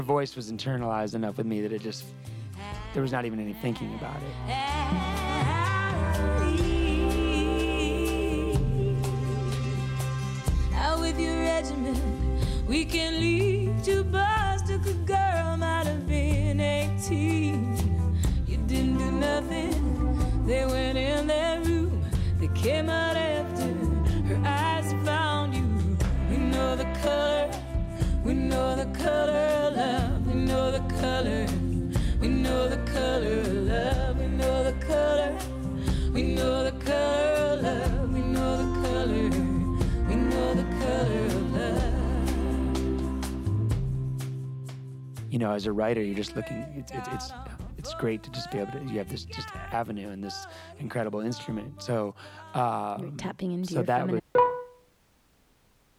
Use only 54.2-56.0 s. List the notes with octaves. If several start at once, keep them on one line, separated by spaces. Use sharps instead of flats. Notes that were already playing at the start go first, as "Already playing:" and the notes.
B4 B5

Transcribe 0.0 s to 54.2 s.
voice was internalized enough with me that it just there was not even any thinking about it. With your regiment, can lead girl might have been Eighteen, You didn't do nothing. They went in that room. They came out after. Her eyes found you. We know the color. We know the color of love. We know the color. We know the color of love. We know the color. We know the color of love. We know the color. We know the color. You know, as a writer, you're just looking. It's it's it's, it's great to just be able to. You have this just avenue and this incredible instrument. So, um, Tapping into so your that feminine